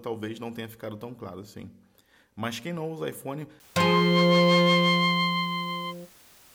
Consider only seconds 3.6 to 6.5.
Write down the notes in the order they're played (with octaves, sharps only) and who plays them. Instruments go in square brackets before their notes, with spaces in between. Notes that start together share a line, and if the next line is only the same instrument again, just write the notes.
[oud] F3 G#4 [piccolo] C6